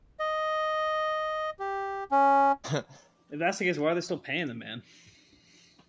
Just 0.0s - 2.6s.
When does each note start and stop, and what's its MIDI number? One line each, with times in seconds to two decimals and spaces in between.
0.20 1.50 75
1.59 2.04 67
2.11 2.52 61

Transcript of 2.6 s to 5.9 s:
If that's the case, why are they still paying the man?